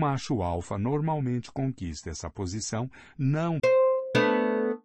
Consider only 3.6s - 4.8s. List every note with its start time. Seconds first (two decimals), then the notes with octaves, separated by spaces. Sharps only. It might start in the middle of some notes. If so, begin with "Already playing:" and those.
3.63 C5
4.15 A3 B3 D4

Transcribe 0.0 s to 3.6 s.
macho alfa normalmente conquista essa posição não